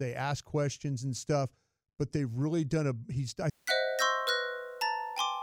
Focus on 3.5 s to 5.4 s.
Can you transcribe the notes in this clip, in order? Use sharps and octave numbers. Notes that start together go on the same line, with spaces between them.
C5 D#5 E5 F#5 F#6 B6
C6 C#6 E6 G6 A#6
B4 F6 F#6 A#6
A5 A#5 A6
G5 G#5 C6 D6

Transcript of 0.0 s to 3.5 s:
they ask questions and stuff, but they've really done a he's I